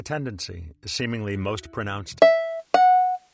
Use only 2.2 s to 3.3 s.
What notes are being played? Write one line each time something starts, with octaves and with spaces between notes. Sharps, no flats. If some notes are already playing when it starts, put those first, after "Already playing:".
E5
F#5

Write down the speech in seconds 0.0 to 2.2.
tendency, seemingly most pronounced